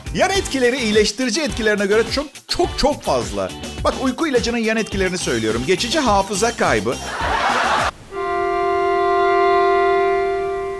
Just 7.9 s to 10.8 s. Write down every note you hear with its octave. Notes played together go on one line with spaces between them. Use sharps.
F4 G4